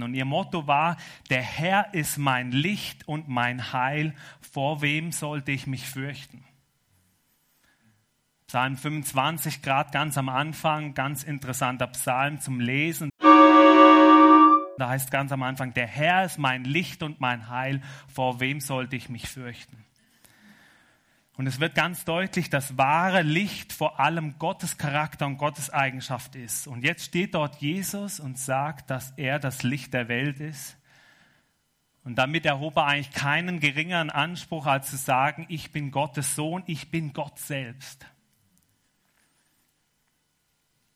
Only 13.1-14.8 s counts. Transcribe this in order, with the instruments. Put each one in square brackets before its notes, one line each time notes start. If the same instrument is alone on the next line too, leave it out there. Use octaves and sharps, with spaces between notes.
[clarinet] D#4 [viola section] E4 F#4 C#5 [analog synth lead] D6